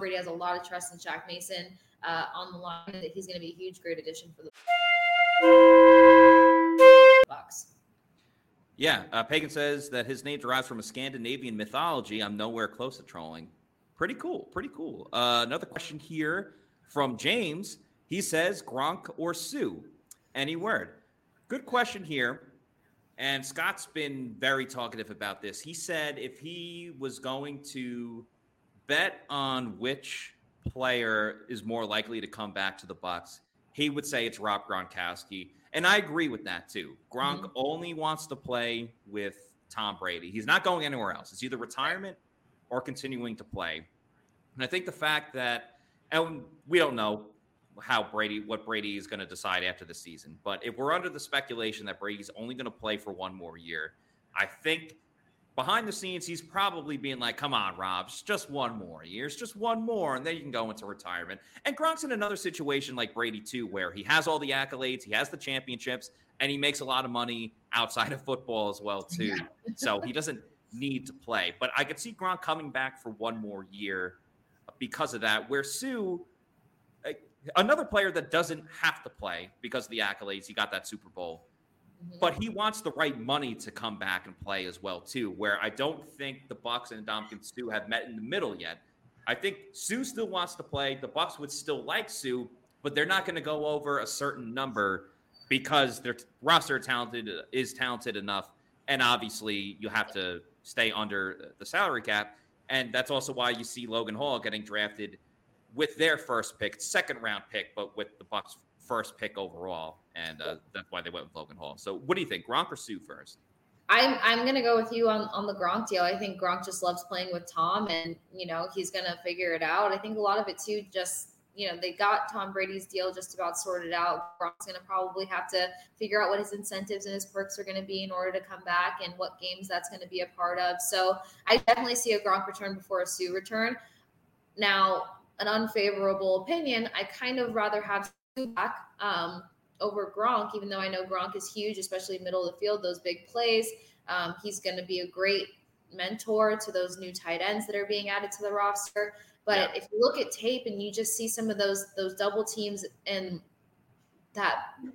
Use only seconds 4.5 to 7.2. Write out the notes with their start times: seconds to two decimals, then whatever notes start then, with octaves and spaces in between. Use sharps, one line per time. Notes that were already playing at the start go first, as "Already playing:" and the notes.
4.68 F5
5.42 E4 C5
6.79 C5